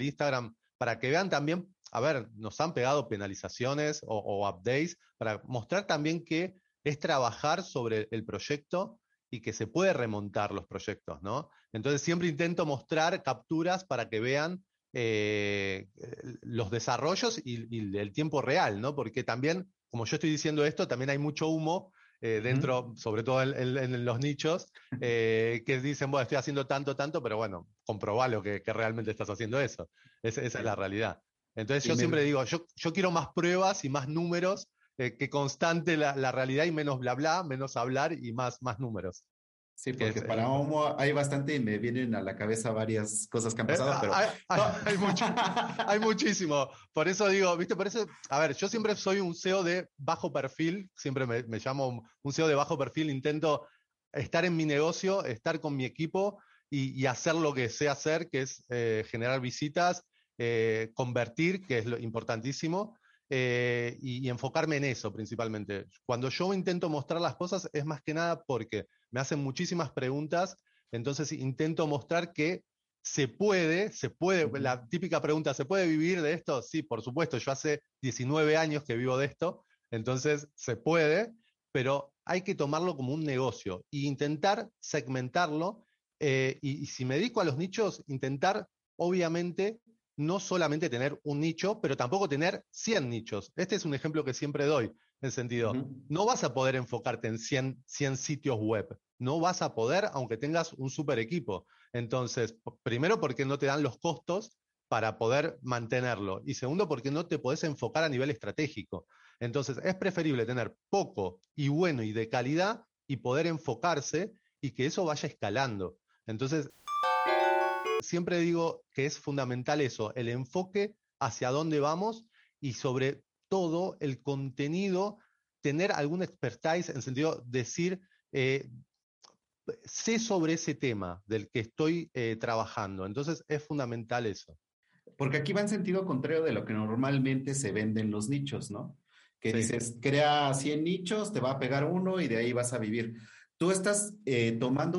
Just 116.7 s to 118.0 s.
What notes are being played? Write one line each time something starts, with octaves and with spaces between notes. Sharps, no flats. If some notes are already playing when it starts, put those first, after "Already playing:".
D6
C5 F#5 A5 G6
F4 F#4 C#5 D#5 G5
A5 F#6
C#6
F#4 A4 C#6